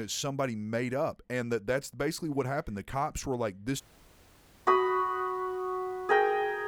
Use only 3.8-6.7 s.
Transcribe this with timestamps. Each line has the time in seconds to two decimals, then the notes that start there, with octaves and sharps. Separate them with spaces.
4.67 F#4 B5 D#6
6.09 G#4 A#4 G5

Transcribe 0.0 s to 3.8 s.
that somebody made up and that that's basically what happened the cops were like this